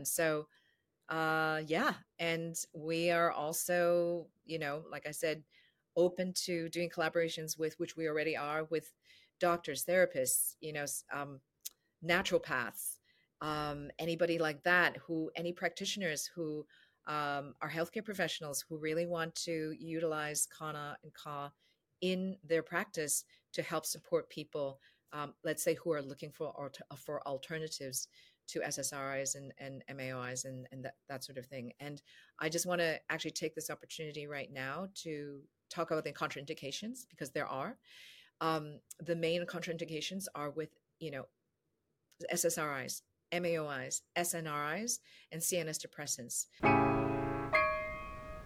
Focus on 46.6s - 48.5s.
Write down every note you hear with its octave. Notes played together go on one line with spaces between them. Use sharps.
A2 C#3 G4 G#5 C#7 D#7
D#5 C#6 G#6 C7 D7